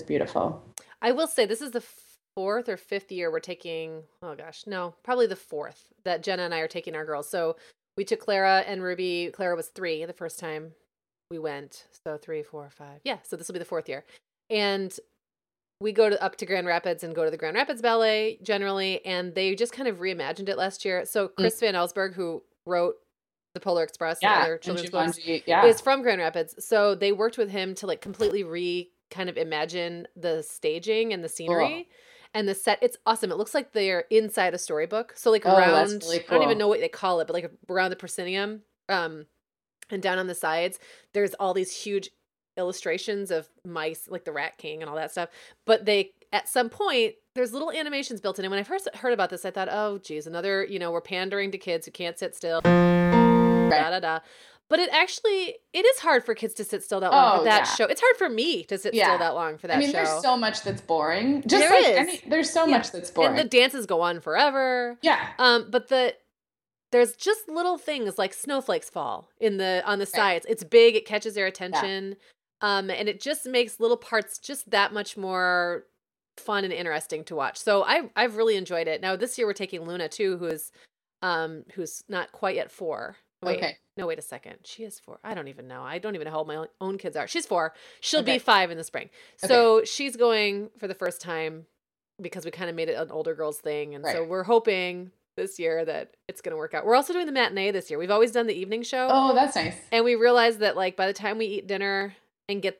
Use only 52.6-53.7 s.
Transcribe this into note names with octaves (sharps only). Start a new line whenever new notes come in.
F3
A#3